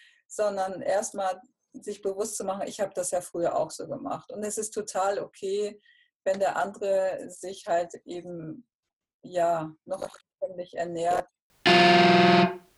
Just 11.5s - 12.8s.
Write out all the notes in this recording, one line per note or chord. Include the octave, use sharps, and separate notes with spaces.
F#3 F4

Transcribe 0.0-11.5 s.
sondern erstmal sich bewusst zu machen, ich habe das ja früher auch so gemacht. Und es ist total okay, wenn der andere sich halt eben ja noch ständig ernährt,